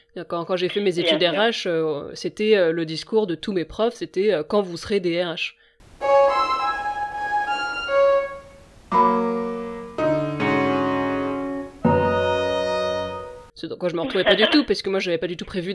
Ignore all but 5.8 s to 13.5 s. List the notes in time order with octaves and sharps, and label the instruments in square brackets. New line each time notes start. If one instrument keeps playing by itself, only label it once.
[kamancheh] C#5 G#5
C6 E6
G#5
G#5
F6
C#5
[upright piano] F#3 A#3 [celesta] B5 D6
[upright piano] D3 [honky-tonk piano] D#4
[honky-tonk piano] G#2 [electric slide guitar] C#4 F#4
[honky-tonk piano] F#2 [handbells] B4 A#5 [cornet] D#5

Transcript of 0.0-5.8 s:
Quand, quand j'ai fait mes études RH c'était le discours de tous mes profs c'était quand vous serez des RH